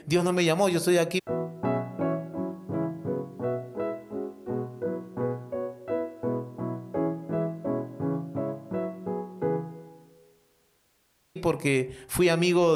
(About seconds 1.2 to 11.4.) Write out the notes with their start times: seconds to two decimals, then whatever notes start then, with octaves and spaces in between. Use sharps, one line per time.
1.27 E3 B3 F#4 E5
1.63 B2 F#3 C#4 G#4 E5
1.99 E3 C#4 F#4 C#5 E5
2.34 F#3 C#4 E4
2.69 C#3 E3 G#3 C#4 E4
3.05 C#3 F#3 B3
3.40 B2 B3 F#4 B4 E5
3.75 G#3 E4 B4 E5
4.10 G#3 C#4 F#4
4.46 B2 G#3 B3 F#4
4.82 F#3 B3 E4 B4
5.17 B2 B3 G#4 B4
5.52 B3 F#4 C#5
5.88 B3 E4 B4 E5
6.23 B2 G#3 B3 E4
6.58 B2 F#3 E4
6.94 E3 C#4 E4 G#4 C#5
7.29 E3 G#3 E4 B4 E5
7.64 B2 G#3 C#4 E4 C#5
8.00 C#3 E3 C#4
8.35 C#3 G#3 E4 C#5 E5
8.71 F#3 E4 B4 E5
9.06 F#3 B3 G#4
9.42 C#3 E3 B3 G#4 B4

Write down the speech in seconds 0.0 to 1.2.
Dios no me llamó, yo estoy aquí